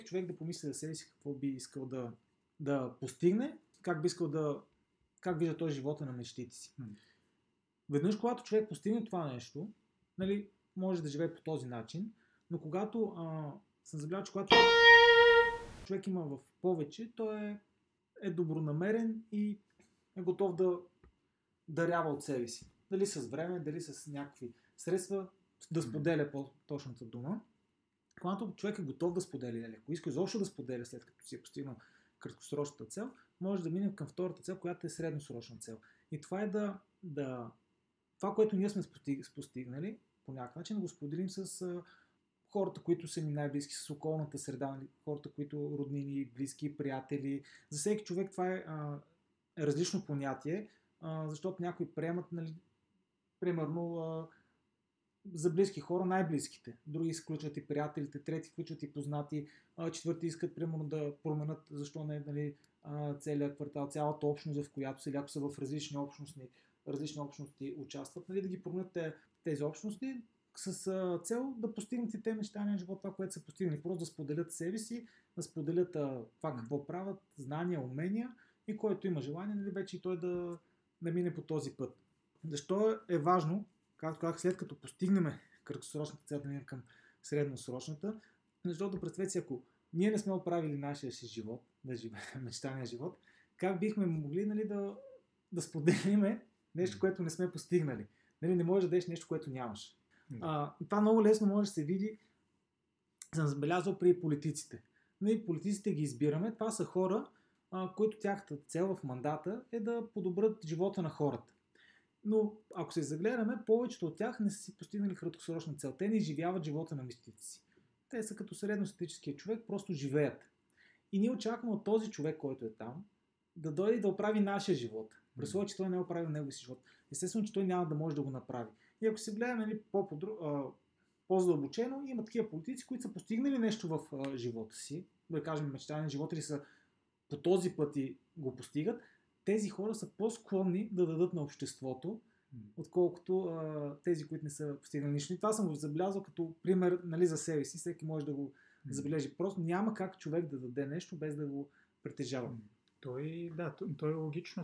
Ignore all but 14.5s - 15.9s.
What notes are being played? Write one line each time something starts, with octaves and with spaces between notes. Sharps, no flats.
A#4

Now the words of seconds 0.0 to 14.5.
човек да помисли за себе си какво би искал да, да постигне, как би искал да, как вижда той живота на мечтите си. Веднъж, когато човек постигне това нещо, нали, може да живее по този начин, но когато а, съм забелязал, че когато